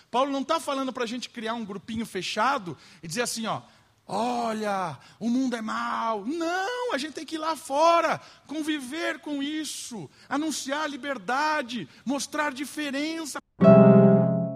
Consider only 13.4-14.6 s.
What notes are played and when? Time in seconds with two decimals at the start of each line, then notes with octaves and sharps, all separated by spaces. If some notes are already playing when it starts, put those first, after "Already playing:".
13.61 C3 F3 G3 G#3 C#4 E5